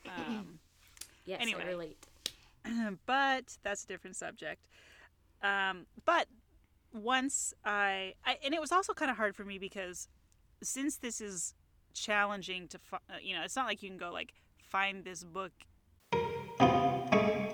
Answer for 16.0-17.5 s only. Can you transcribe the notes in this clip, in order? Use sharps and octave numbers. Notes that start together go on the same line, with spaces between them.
A#4
C3 B3 F4
G#3 A3 C#6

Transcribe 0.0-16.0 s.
Um, yes Anyway. i relate but that's a different subject. Um, but once I, I, and it was also kind of hard for me because since this is challenging to, uh, you know, it's not like you can go like find this book